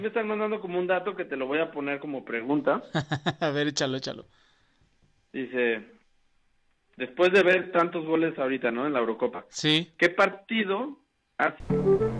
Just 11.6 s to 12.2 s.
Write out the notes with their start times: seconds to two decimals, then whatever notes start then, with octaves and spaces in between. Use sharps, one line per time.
11.70 D3 F#3 C#4 A4
11.84 G4
11.99 B2 A3 A4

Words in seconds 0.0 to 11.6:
me están mandando como un dato que te lo voy a poner como pregunta. A ver, échalo, échalo. Dice, después de ver tantos goles ahorita, ¿no? En la Eurocopa, Sí. ¿qué partido ha